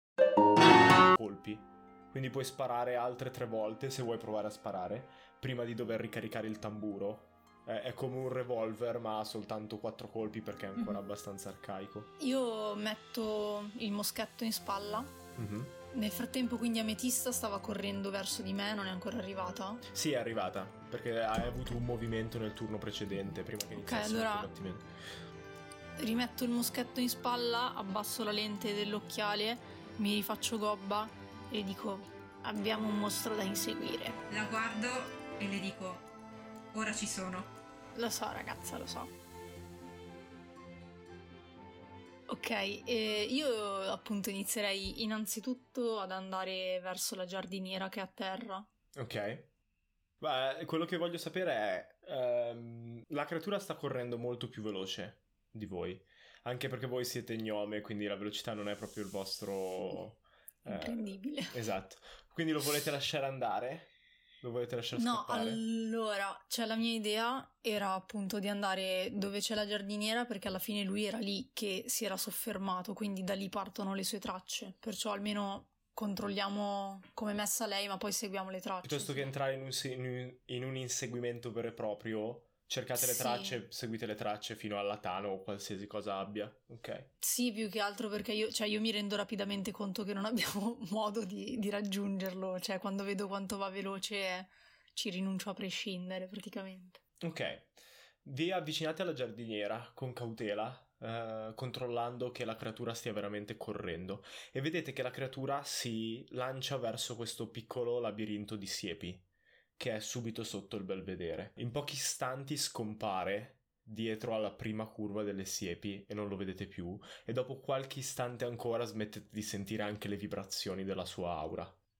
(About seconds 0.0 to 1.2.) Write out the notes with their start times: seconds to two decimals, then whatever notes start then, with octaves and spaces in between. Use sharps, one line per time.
0.18 C5 D5
0.37 G#2 A#5
0.56 A2 E3 F#4
0.70 F#2 F#5 A5 A#5
0.90 F#3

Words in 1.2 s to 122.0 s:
colpi. Quindi puoi sparare altre tre volte se vuoi provare a sparare, prima di dover ricaricare il tamburo. È come un revolver, ma ha soltanto quattro colpi perché è ancora mm-hmm. abbastanza arcaico. Io metto il moschetto in spalla. Nel frattempo quindi Ametista stava correndo verso di me, non è ancora arrivata? Sì, è arrivata, perché hai avuto un movimento nel turno precedente, prima che iniziasse okay, allora... il combattimento. Rimetto il moschetto in spalla, abbasso la lente dell'occhiale, mi rifaccio gobba e dico abbiamo un mostro da inseguire. La guardo e le dico ora ci sono. Lo so ragazza, lo so. Ok, eh, io appunto inizierei innanzitutto ad andare verso la giardiniera che è a terra. Ok. Beh, quello che voglio sapere è... Ehm, la creatura sta correndo molto più veloce di voi. Anche perché voi siete gnome, quindi la velocità non è proprio il vostro... Eh, Imprendibile. Esatto. Quindi lo volete lasciare andare? Lo volete lasciare no, scappare? No, allora, cioè la mia idea era appunto di andare dove c'è la giardiniera perché alla fine lui era lì che si era soffermato, quindi da lì partono le sue tracce. Perciò almeno controlliamo come è messa lei, ma poi seguiamo le tracce. Piuttosto sì. che entrare in un, in un inseguimento vero e proprio, cercate le tracce, sì. seguite le tracce fino alla Tano o qualsiasi cosa abbia, ok? Sì, più che altro perché io, cioè, io mi rendo rapidamente conto che non abbiamo modo di, di, raggiungerlo, cioè quando vedo quanto va veloce ci rinuncio a prescindere praticamente. Ok, vi avvicinate alla giardiniera con cautela, Uh, controllando che la creatura stia veramente correndo e vedete che la creatura si lancia verso questo piccolo labirinto di siepi che è subito sotto il belvedere. In pochi istanti scompare dietro alla prima curva delle siepi e non lo vedete più e dopo qualche istante ancora smettete di sentire anche le vibrazioni della sua aura.